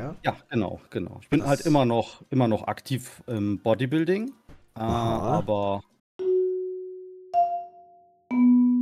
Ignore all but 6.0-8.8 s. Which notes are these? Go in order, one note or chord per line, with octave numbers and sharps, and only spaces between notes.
F#4
F5
B3